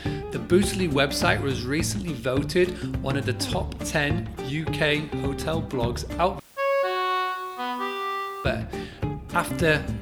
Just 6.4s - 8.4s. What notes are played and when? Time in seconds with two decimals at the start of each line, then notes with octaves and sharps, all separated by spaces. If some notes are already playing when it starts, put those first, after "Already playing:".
6.58 C#5
6.84 F#4
7.58 B3
7.80 G4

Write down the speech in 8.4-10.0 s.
there. After